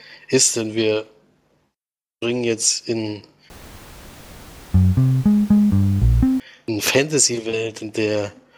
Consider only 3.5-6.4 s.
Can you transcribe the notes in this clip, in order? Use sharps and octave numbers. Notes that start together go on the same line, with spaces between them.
F#2
C3
G#3
G#3
G2
A#1
C4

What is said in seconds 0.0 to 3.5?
ist, denn wir bringen jetzt in